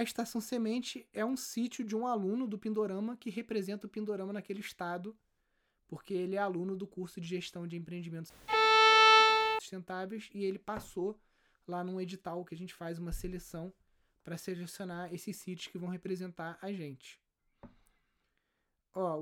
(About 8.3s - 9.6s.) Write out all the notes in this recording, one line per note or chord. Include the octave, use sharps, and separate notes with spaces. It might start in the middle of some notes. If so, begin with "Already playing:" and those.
A4